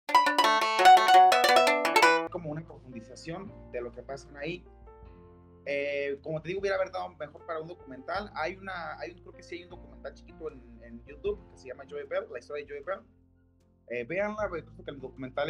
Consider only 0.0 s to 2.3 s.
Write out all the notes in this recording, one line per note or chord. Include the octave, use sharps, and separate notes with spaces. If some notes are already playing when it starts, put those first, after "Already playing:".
D4
B5
D4
B5
A3
A3
F#3
F#5
A3
F#5
F#3
B3 E5
B3 D5
E5
D4
E3
A4
E3 B4